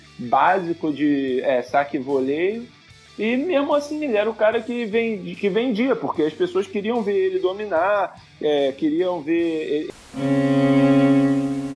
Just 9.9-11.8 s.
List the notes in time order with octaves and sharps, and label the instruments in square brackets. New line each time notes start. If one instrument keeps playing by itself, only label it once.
[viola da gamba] C#3 C4 C#4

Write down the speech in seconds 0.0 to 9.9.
básico de é, saque e voleio e mesmo assim, ele era o cara que, vem, que vendia, porque as pessoas queriam ver ele dominar, é, queriam ver.